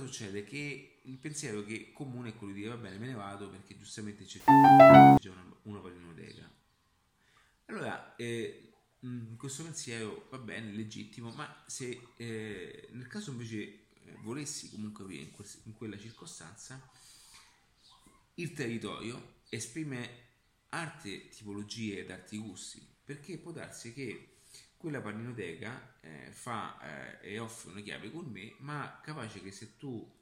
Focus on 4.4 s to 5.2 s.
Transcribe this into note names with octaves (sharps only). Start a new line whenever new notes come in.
C#3 A5
C#3 G5
E5
C#2 F#5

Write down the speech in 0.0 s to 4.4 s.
succede? che il pensiero che comune è quello di dire va bene me ne vado perché giustamente c'è